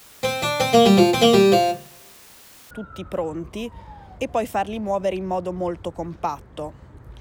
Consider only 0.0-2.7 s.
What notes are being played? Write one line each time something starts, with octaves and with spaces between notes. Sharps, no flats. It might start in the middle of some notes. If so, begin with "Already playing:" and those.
C4
D4
C4
A#3
G3
F3
C4
A#3
G3
F3